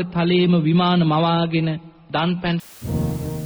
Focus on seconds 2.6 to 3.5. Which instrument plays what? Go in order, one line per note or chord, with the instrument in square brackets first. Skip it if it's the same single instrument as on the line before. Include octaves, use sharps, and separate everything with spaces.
[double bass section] F1 D#2 D#3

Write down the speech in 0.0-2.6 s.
තලයේම විමාන මවාගෙන දන්පැන්